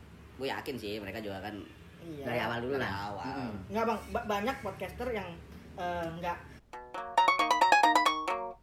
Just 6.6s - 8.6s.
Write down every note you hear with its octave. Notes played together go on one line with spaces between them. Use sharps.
B2
F#3 A#3
F#3 A#5
C#6
A#3 D#4 C#6
B5
F#3 A#5
G#5
A#3 D#4 A#5
B5
D#3 C#6
F#3 A#3